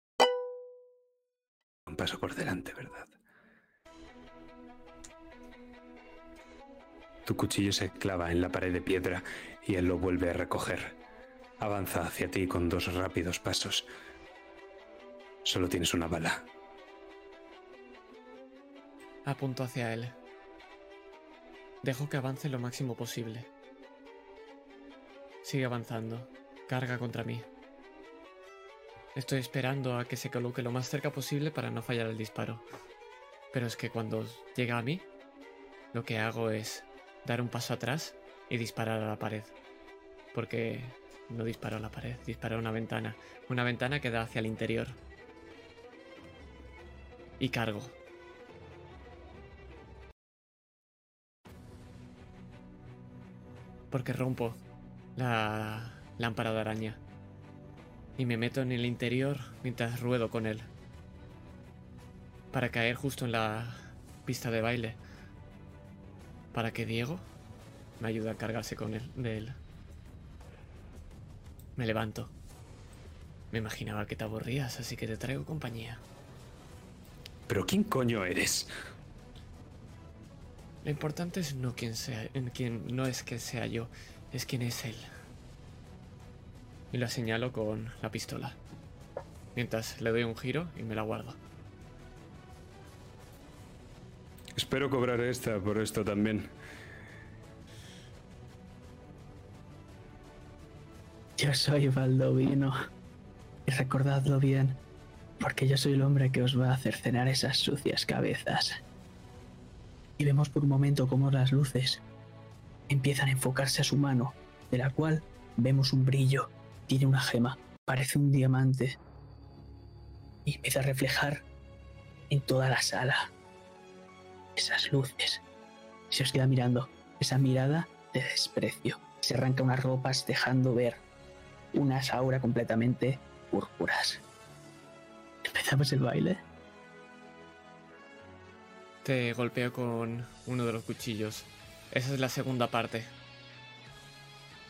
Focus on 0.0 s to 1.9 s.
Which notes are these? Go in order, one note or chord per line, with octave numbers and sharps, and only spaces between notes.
B4 G5 B5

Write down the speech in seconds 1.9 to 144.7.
un paso por delante, ¿verdad? Tu cuchillo se clava en la pared de piedra y él lo vuelve a recoger. Avanza hacia ti con dos rápidos pasos. Solo tienes una bala. Apunto hacia él. Dejo que avance lo máximo posible. Sigue avanzando. Carga contra mí. Estoy esperando a que se coloque lo más cerca posible para no fallar el disparo. Pero es que cuando llega a mí, lo que hago es dar un paso atrás y disparar a la pared. Porque no disparo a la pared, disparo a una ventana. Una ventana que da hacia el interior. Y cargo. Porque rompo la lámpara de araña. Y me meto en el interior mientras ruedo con él. Para caer justo en la pista de baile para que Diego me ayude a cargarse con él, de él. Me levanto. Me imaginaba que te aburrías, así que te traigo compañía. ¿Pero quién coño eres? Lo importante es no quién sea, quién no es que sea yo, es quién es él. Y lo señalo con la pistola. Mientras le doy un giro y me la guardo. Espero cobrar esta por esto también. Yo soy Baldovino. Y recordadlo bien, Porque yo soy el hombre que os va a cercenar esas sucias cabezas. Y vemos por un momento cómo las luces empiezan a enfocarse a su mano, de la cual vemos un brillo. Tiene una gema, parece un diamante. Y empieza a reflejar en toda la sala esas luces. Se os queda mirando esa mirada de desprecio. Se arranca unas ropas dejando ver unas auras completamente púrpuras. Empezamos el baile. Te golpeo con uno de los cuchillos. Esa es la segunda parte.